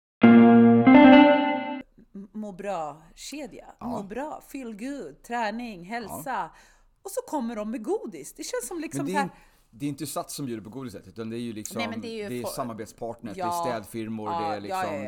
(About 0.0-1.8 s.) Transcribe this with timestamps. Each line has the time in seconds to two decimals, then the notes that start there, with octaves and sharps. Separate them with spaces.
0.23 A#2 A#3
0.87 C4
0.95 D4
1.04 C4
1.12 D4